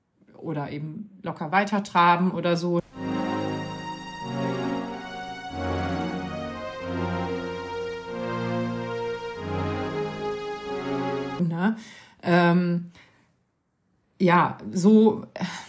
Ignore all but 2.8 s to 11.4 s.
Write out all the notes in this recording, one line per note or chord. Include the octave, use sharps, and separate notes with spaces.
G#2 D#3 F#3 C4 A#5
C3 F#3 A#3 C#4
F#5
F2 D#3 F#3 A#3 C#4 F#5
D#5
C5
F#2 F3 C4 A#4
A#2 F3 A#3 C5
A#4
F#2 D#3 G#3 C4 G#4
C3 F#3 C#4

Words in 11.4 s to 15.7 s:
Ne? Ähm, ja, so